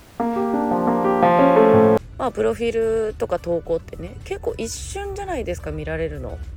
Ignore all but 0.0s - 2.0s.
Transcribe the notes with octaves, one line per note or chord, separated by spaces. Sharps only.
A#3
G4
D4
F3
A#3
G4
F3
C#4
A3
A2